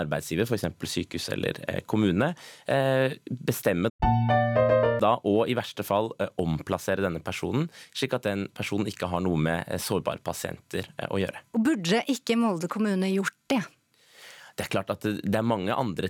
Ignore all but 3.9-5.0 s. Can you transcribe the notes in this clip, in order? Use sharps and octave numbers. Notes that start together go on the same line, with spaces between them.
A#2 F#5 A5
D5 F#5
C5 D#5
C5 D#5
A#4 D5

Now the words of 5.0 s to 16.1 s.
da og i verste fall omplassere denne personen, slik at den personen ikke har noe med sårbare pasienter å gjøre. Og Burde ikke Molde kommune gjort det? Det er klart at det er mange andre